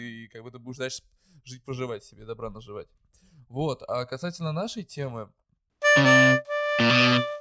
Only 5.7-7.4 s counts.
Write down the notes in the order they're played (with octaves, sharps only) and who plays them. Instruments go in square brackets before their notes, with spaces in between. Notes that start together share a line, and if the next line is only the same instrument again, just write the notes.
[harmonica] D5
[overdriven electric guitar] C#3
[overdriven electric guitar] C3 [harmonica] D5
[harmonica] D5
[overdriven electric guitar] A#2
B2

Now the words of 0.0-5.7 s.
и как бы ты будешь дальше жить, проживать себе, добра наживать. Вот, а касательно нашей темы,